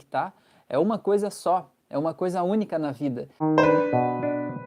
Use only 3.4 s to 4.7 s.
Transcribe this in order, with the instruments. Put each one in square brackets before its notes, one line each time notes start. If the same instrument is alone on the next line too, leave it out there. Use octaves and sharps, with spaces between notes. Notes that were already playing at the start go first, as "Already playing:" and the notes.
Already playing: [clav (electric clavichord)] D#3
[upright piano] C5
[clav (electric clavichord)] D4 [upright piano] B4
[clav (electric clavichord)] B2
D4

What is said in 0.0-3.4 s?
estar, tá, é uma coisa só, é uma coisa única na vida.